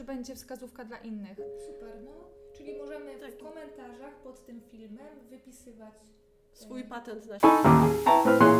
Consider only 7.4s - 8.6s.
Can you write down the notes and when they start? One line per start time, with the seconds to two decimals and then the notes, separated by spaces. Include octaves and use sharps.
7.43 D#4 A4 G#5 A5 B5 C#6
7.65 A1 D#2 D6
7.81 G#4
8.06 E4 B4 G5 A5 A#5 C#6
8.25 A2 C4 B4 F6
8.40 A#2 E3 G#4 C#5 C6 F#6